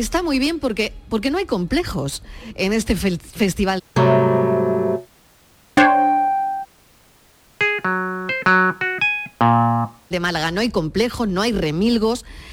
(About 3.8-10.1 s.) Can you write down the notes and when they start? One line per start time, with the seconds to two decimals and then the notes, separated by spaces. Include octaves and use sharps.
3.96 G#2 C3 F#3 G3 A3
5.77 D4 C5 C#5 G5
7.61 G#4
7.85 F#3
8.29 C5
8.46 F#3
8.81 F#4
9.01 G#5
9.41 A#2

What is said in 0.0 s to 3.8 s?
está muy bien porque, porque no hay complejos en este Festival